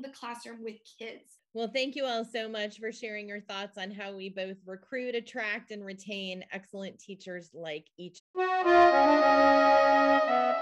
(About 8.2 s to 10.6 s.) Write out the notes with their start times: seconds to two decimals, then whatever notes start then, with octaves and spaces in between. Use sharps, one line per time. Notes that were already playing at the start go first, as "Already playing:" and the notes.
8.37 F#4
8.65 F4 D#5
8.91 C#4
9.06 D4
9.20 C#4
10.27 B3 E5